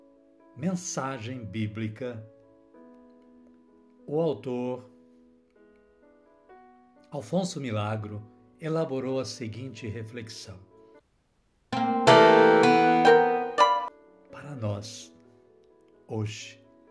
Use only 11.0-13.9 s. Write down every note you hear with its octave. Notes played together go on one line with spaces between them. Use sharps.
A#3 C4
E3 A3 A#3 G4 A4 D5
B3
C4 A#4 G5
D5 F5 B5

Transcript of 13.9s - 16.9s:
para nós hoje